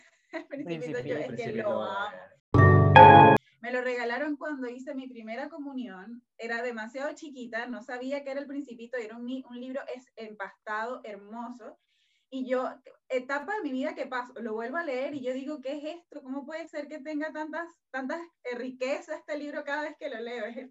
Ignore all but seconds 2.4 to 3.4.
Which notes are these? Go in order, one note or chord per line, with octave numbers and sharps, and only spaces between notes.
G2 B2 D3 G#4 E5
A2 C#3 G#3 C5 F5 G#5 A5